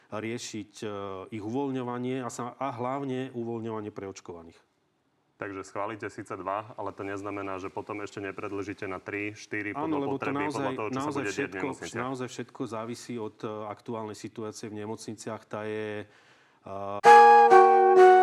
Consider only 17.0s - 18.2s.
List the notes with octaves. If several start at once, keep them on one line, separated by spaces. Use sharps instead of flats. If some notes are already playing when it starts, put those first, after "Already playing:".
A#3 G#5
F#4 G5
F#4 F#5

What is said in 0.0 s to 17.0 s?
riešiť e, ich uvoľňovanie a, sa, a hlavne uvoľňovanie preočkovaných. Takže schválite síce dva, ale to neznamená, že potom ešte nepredlžíte na 3, 4 podľa Áno, lebo to naozaj, podľa toho, čo naozaj sa bude všetko, naozaj všetko závisí od e, aktuálnej situácie v nemocniciach. Tá je